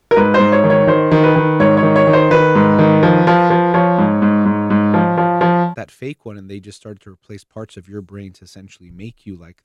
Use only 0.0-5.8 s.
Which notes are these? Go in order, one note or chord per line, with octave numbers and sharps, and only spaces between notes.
A#4
G#2 B4
C5
G#2
C#5
D#3
C#5
D#3 C5
D#3
B4
D#3
G#2 C#5
C#5
D#3
C#5
D#3
C5
D#3 B4
G#2
D#3
F3
F3
F3
F3 C#5
G#2
G#2
G#2
G#2
F3
F3
F3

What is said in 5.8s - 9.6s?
that fake one and they just started to replace parts of your brain to essentially make you like